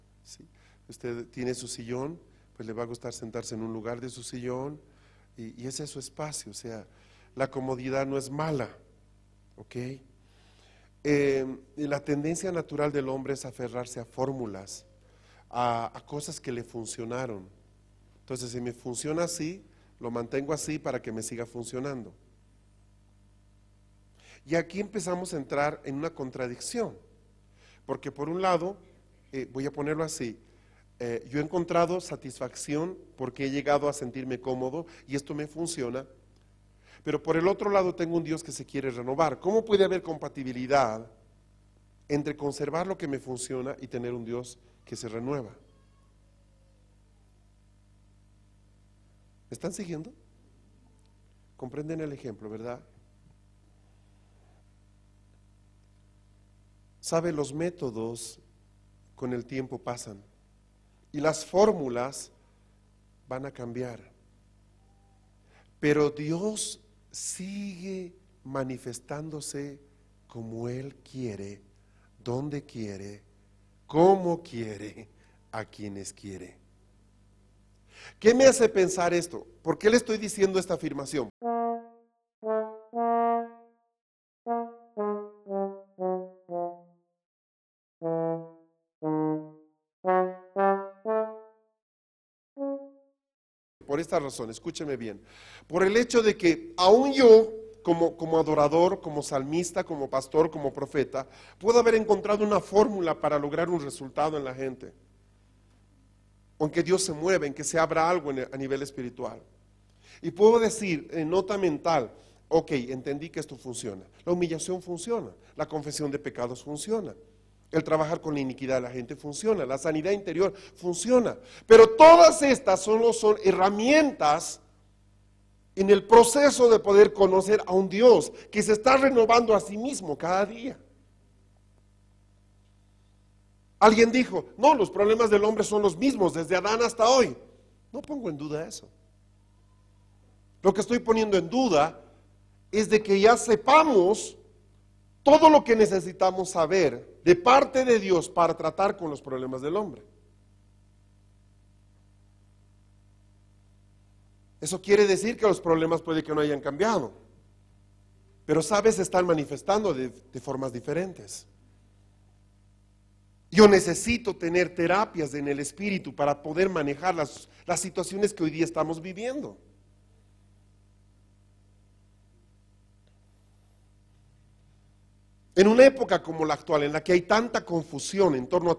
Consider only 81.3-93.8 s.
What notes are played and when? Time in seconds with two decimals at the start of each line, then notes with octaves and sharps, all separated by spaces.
81.43 A#3
82.45 A3
82.95 A#3
84.47 A#3
84.97 G#3
85.48 G3
85.99 F#3
86.51 F3
88.03 E3
89.03 D#3
90.05 F#3
90.56 G3
91.06 A3
92.59 C#4